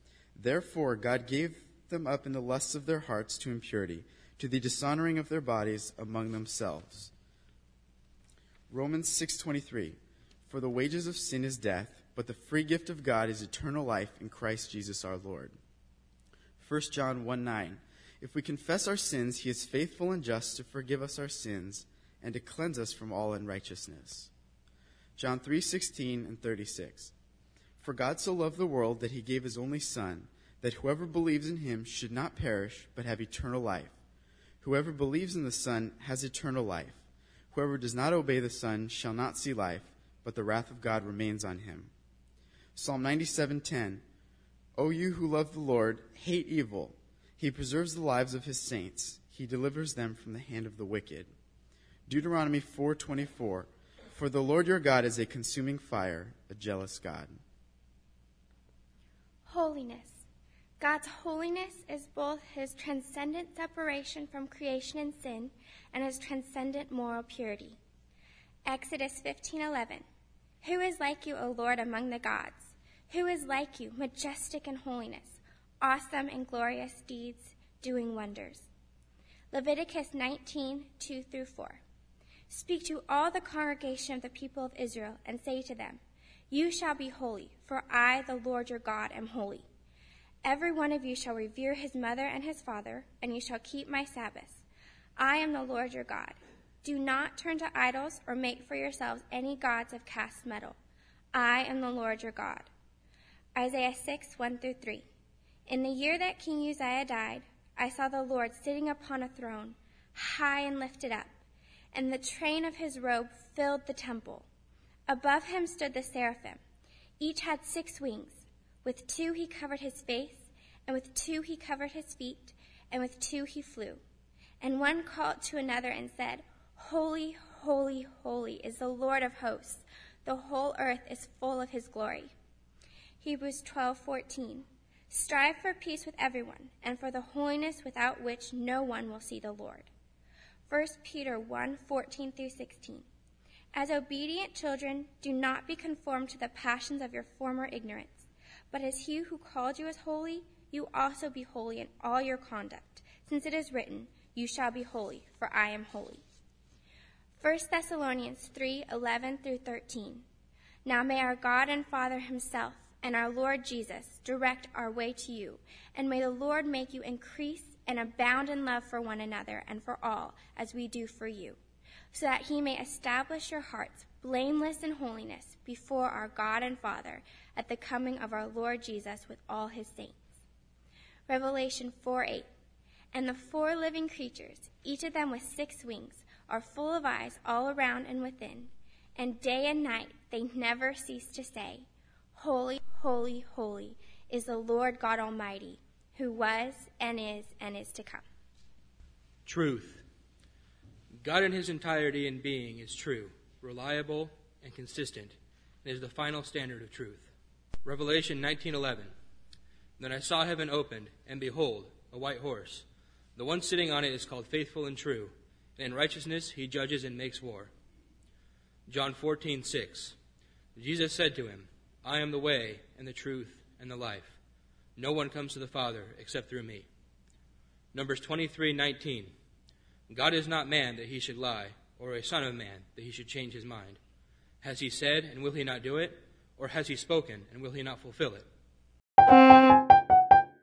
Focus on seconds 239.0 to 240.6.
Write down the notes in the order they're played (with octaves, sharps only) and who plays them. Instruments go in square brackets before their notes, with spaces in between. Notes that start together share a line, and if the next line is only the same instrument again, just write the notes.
[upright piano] G5
[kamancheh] C4 [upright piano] F#5
[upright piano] G5
G#5
G5
F#5
G5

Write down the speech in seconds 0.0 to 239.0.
Therefore, God gave them up in the lusts of their hearts to impurity, to the dishonoring of their bodies among themselves. Romans 6:23 For the wages of sin is death, but the free gift of God is eternal life in Christ Jesus our Lord. 1 John 1:9 If we confess our sins, he is faithful and just to forgive us our sins and to cleanse us from all unrighteousness. John 3:16 and 36. For God so loved the world that he gave his only son that whoever believes in him should not perish but have eternal life. Whoever believes in the son has eternal life. Whoever does not obey the son shall not see life, but the wrath of God remains on him. Psalm 97:10. O you who love the Lord, hate evil. He preserves the lives of his saints. He delivers them from the hand of the wicked. Deuteronomy 4:24 For the Lord your God is a consuming fire, a jealous God. Holiness. God's holiness is both his transcendent separation from creation and sin and his transcendent moral purity. Exodus 15:11 Who is like you, O Lord, among the gods? Who is like you, majestic in holiness, awesome in glorious deeds, doing wonders? Leviticus 19:2 through 4. Speak to all the congregation of the people of Israel and say to them, You shall be holy, for I, the Lord your God, am holy. Every one of you shall revere his mother and his father, and you shall keep my Sabbaths. I am the Lord your God. Do not turn to idols or make for yourselves any gods of cast metal. I am the Lord your God. Isaiah 6, 1 through 3. In the year that King Uzziah died, I saw the Lord sitting upon a throne, high and lifted up and the train of his robe filled the temple. Above him stood the seraphim. Each had six wings. With two he covered his face, and with two he covered his feet, and with two he flew. And one called to another and said, Holy, holy, holy is the Lord of hosts. The whole earth is full of his glory. Hebrews 12:14 Strive for peace with everyone and for the holiness without which no one will see the Lord. 1 Peter 1 14 through 16. As obedient children, do not be conformed to the passions of your former ignorance, but as he who called you is holy, you also be holy in all your conduct, since it is written, You shall be holy, for I am holy. 1 Thessalonians 3 11 through 13. Now may our God and Father himself and our Lord Jesus direct our way to you, and may the Lord make you increase and abound in love for one another and for all, as we do for you, so that he may establish your hearts blameless in holiness before our God and Father at the coming of our Lord Jesus with all his saints. Revelation 4 8. And the four living creatures, each of them with six wings, are full of eyes all around and within, and day and night they never cease to say, Holy, holy, holy is the Lord God Almighty who was and is and is to come. Truth. God in his entirety and being is true, reliable, and consistent, and is the final standard of truth. Revelation 19:11. Then I saw heaven opened, and behold, a white horse. The one sitting on it is called faithful and true, in righteousness he judges and makes war. John 14:6. Jesus said to him, I am the way and the truth and the life. No one comes to the Father except through me. Numbers 23:19. God is not man that he should lie, or a son of man that he should change his mind. Has he said, and will he not do it? Or has he spoken, and will he not fulfill it?